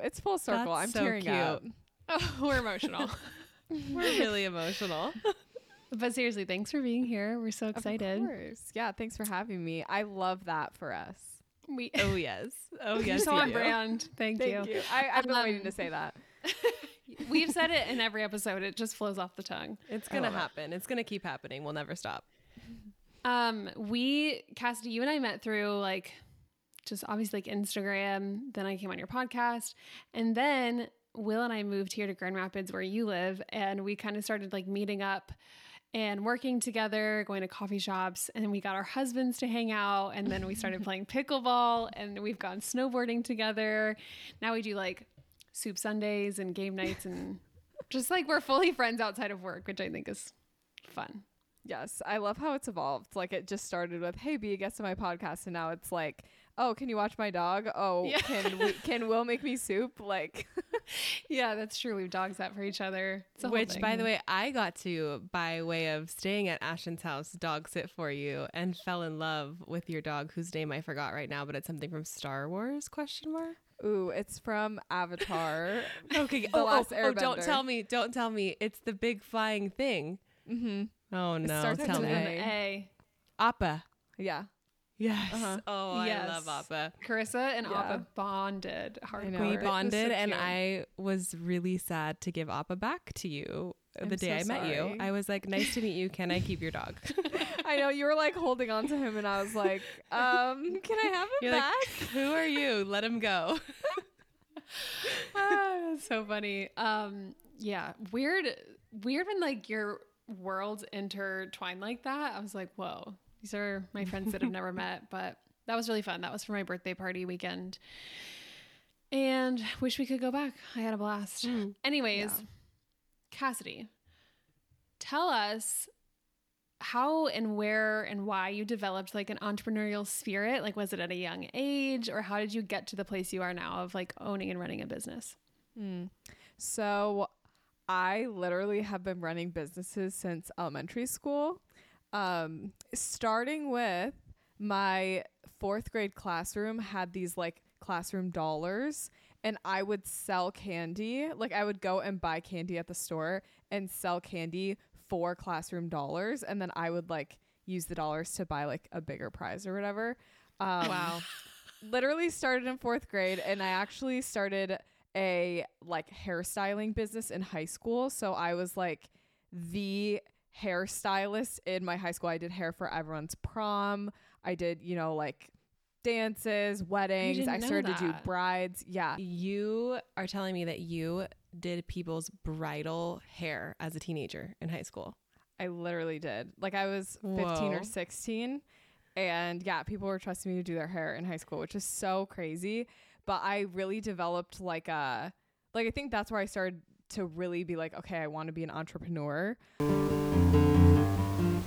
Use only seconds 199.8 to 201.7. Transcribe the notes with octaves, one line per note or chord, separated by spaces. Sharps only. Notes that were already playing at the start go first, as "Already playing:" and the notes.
Already playing: D3
G3
D3
F2
D3
F2
G2
G2
F3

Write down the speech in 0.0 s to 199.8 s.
It's full circle. That's I'm so tearing cute. up. Oh, we're emotional. we're really emotional. But seriously, thanks for being here. We're so excited. Of course. Yeah, thanks for having me. I love that for us. We Oh yes. Oh yes. so on brand. Thank, Thank you. you. I, have been um, waiting to say that. We've said it in every episode. It just flows off the tongue. It's gonna happen. It. It's gonna keep happening. We'll never stop. Um, we Cassidy, you and I met through like just obviously like Instagram. Then I came on your podcast, and then Will and I moved here to Grand Rapids where you live, and we kind of started like meeting up and working together, going to coffee shops, and we got our husbands to hang out, and then we started playing pickleball, and we've gone snowboarding together. Now we do like soup Sundays and game nights, and just like we're fully friends outside of work, which I think is fun. Yes, I love how it's evolved. Like it just started with, "Hey, be a guest on my podcast," and now it's like, "Oh, can you watch my dog? Oh, yeah. can we, can Will make me soup?" Like, yeah, that's true. We've dogs that for each other. Which, by the way, I got to by way of staying at Ashton's house, dog sit for you, and fell in love with your dog, whose name I forgot right now, but it's something from Star Wars? Question mark. Ooh, it's from Avatar. okay, the oh, last oh, oh, don't tell me, don't tell me. It's the big flying thing. Mm-hmm. Oh no! It starts Tell with me. an A. Appa. Yeah. Yes. Uh-huh. Oh, yes. I love Appa. Carissa and yeah. Appa bonded hardcore. We bonded, so and I was really sad to give Appa back to you I'm the day so I met you. I was like, "Nice to meet you. Can I keep your dog?" I know you were like holding on to him, and I was like, um, "Can I have him You're back?" Like, Who are you? Let him go. ah, so funny. Um, yeah, weird. Weird when like you're worlds intertwine like that, I was like, whoa, these are my friends that I've never met. But that was really fun. That was for my birthday party weekend. And wish we could go back. I had a blast. Mm. Anyways, yeah. Cassidy, tell us how and where and why you developed like an entrepreneurial spirit. Like, was it at a young age, or how did you get to the place you are now of like owning and running a business? Mm. So, I literally have been running businesses since elementary school. Um, starting with my fourth grade classroom had these like classroom dollars and I would sell candy. Like I would go and buy candy at the store and sell candy for classroom dollars. And then I would like use the dollars to buy like a bigger prize or whatever. Um, wow. literally started in fourth grade and I actually started a like hairstyling business in high school. So I was like the hairstylist in my high school. I did hair for everyone's prom. I did, you know, like dances, weddings. I started to do brides. Yeah. You are telling me that you did people's bridal hair as a teenager in high school. I literally did. Like I was 15 Whoa. or 16 and yeah, people were trusting me to do their hair in high school, which is so crazy but I really developed like a like I think that's where I started to really be like, okay, I want to be an entrepreneur.